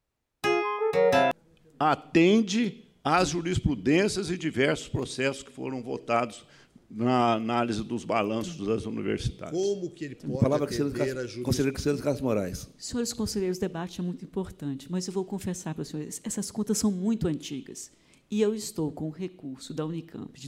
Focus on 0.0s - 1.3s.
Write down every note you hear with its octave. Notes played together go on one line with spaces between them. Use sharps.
F4 G#4
C6
A4
F#3 A#4
C3 E4 F5 A5